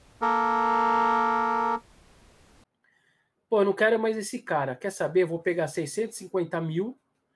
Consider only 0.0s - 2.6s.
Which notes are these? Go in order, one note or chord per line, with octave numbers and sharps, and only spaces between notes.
A#3 A4 A#4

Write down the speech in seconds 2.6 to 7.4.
Pô, eu não quero mais esse cara. Quer saber? Eu vou pegar 650 mil,